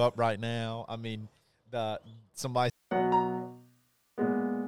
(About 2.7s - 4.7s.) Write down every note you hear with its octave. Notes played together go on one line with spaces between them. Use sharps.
B2 F#3 B3 F#5
A#5
A#2 G#3 B3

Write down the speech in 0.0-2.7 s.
up right now." I mean, the somebody